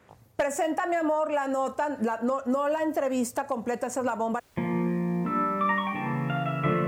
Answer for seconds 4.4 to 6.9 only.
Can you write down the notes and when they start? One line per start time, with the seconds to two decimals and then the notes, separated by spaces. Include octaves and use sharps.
4.57 F3 A#3
5.26 G3 D4 E6
5.61 D6
5.69 A#5
5.78 C#6
5.87 G5
5.94 C#3 E3 A#3 A5
6.30 F5
6.46 E5
6.64 D3 F3 A3 E5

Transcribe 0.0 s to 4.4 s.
Presenta, mi amor, la nota, la- no, no la entrevista completa, esa es la bomba,